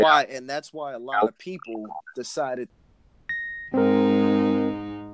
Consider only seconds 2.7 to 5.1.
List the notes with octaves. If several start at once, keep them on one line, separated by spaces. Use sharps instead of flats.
A#6
G#2 G#3 C4 D#4 A#4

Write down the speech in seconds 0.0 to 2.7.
why and that's why a lot of people decided